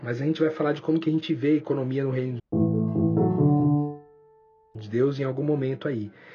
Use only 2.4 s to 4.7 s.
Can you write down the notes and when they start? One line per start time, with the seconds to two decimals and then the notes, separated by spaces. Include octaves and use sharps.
2.52 A1
2.73 A3
2.95 A1
3.17 F#3 A4
3.38 D3
3.59 D3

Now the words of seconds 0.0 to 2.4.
Mas a gente vai falar de como que a gente vê a economia no reino